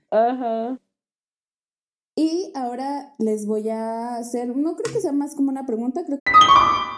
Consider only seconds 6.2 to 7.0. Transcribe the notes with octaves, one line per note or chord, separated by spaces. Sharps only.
B6
D#6
G7
C#6
D6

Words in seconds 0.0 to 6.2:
Ajá. Y ahora les voy a hacer, no creo que sea más como una pregunta, creo